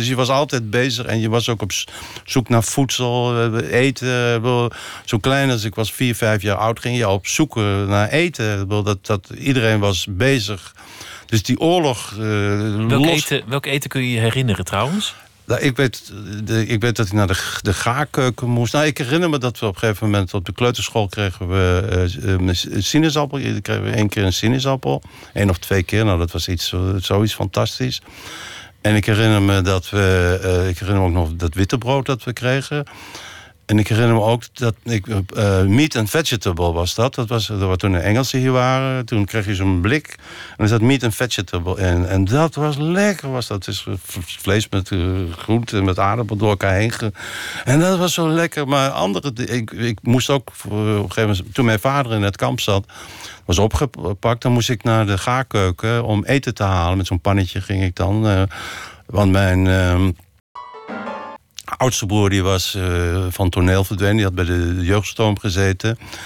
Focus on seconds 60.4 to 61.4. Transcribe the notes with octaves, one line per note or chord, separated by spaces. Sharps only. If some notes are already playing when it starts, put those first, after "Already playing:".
B5 C#6
A4
A#1 G2 G#3 C5 F6
C#5 D5 G#5 A5 C6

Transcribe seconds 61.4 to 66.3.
oudste broer die was uh, van toneel verdwenen. Die had bij de jeugdstoom gezeten.